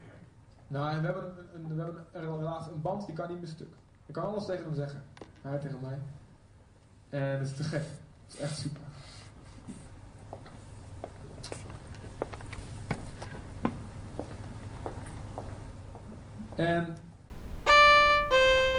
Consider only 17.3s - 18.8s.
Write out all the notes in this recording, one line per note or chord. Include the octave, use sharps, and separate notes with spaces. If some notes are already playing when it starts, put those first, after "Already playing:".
D5
C5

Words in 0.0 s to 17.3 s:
Nou, en we hebben een, we hebben relatie, een band die kan niet meer stuk. Ik kan alles tegen hem zeggen. Hij tegen mij. En dat is te gek. Dat is echt super. En